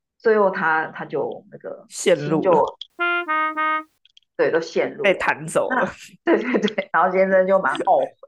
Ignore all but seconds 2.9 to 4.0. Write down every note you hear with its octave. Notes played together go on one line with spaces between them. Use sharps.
F4
D#4
D#4